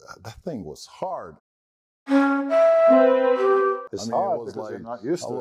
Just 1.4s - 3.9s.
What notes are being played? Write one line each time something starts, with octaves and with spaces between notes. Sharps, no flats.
C#4
E5
C4 B4
G4